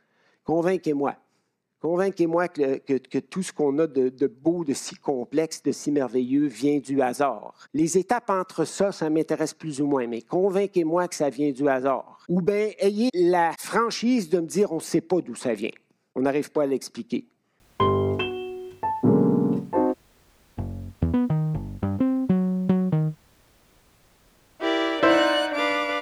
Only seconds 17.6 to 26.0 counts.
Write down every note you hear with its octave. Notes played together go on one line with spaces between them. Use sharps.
G1 G3 C6 G7
F#4 E7 G7
A5
B2 D3 F#3 G#3 A#3 C#4
C4 D#4 F#4 C5 A5
F#1
E2
B3
D#3
G1
G2
C4
F#3
F#3
D#3
E4 G4 A#4 D5
D#4 E4 C5 D5 F#5 F#6
D4 B4 F5 D6